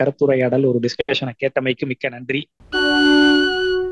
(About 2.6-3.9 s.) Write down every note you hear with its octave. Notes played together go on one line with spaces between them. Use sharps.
D4 F#4 F#6